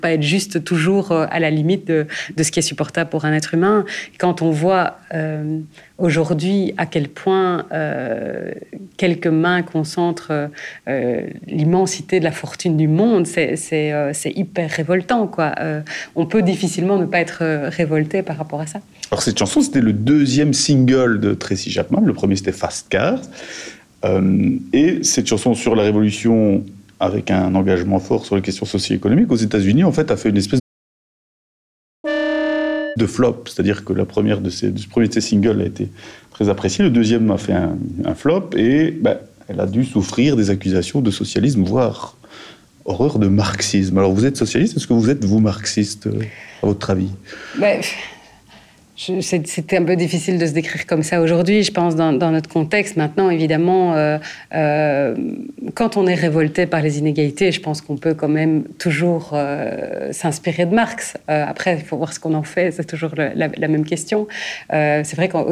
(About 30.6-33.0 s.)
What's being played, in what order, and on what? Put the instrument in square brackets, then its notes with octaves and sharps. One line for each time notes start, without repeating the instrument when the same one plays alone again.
[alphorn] D#4 [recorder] D5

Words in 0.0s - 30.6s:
pas être juste toujours euh, à la limite de, de ce qui est supportable pour un être humain. Quand on voit aujourd'hui à quel point euh, quelques mains concentrent euh, l'immensité de la fortune du monde, c'est euh, hyper révoltant. Quoi. On peut difficilement ne pas être révolté par rapport à ça. Alors cette chanson, c'était le deuxième single de Tracy Chapman. Le premier, c'était Fast Cars. Euh, et cette chanson sur la révolution, avec un engagement fort sur les questions socio-économiques, aux États-Unis, en fait, a fait une espèce